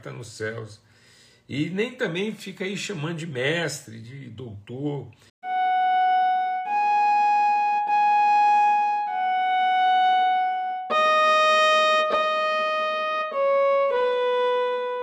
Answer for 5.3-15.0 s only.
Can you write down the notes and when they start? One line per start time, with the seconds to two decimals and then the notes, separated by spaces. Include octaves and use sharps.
5.47 F#5
6.68 G#5
7.89 G#5
9.10 F#5
10.92 D#5
12.13 D#5
13.33 C#5
13.93 B4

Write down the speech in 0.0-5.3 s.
está nos céus. E nem também fica aí chamando de mestre, de doutor,